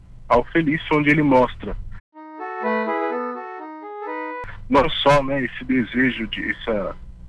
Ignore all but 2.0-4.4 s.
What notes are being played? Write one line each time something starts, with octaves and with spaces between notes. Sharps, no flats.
D#4
F#4 A4
A3 B4
E4 G#4 B4
B4
B3 A4
F#4 A4
D#4
G#4
A4
D#4 B4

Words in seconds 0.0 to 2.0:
ao Felício, onde ele mostra